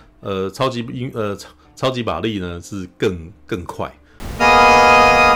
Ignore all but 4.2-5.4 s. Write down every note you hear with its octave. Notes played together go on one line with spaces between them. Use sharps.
A#3 B3 G#4 D#5 D#6 F6